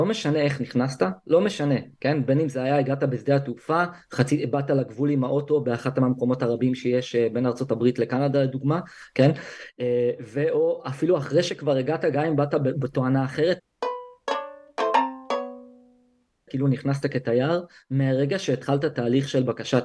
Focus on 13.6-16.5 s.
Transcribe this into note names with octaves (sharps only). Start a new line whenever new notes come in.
B4
D4 C#5
E3 A3 C5
C4 A5 A#5
B3 C#5